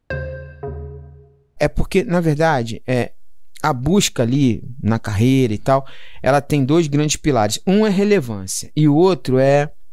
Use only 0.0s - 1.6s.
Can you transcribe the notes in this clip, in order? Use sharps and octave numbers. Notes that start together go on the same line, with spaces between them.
D#2 C#3 C5
D#2 C#3